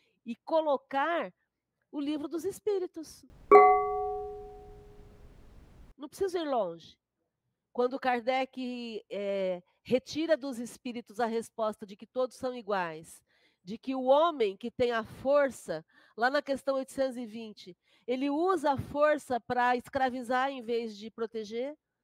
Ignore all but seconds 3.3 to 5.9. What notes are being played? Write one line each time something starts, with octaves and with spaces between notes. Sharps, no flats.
G#4 F#5